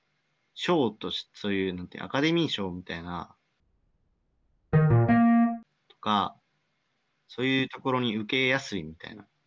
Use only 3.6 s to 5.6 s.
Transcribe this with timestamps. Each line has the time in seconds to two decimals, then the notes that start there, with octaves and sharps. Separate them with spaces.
4.73 D#3
4.90 A#2
5.09 A#3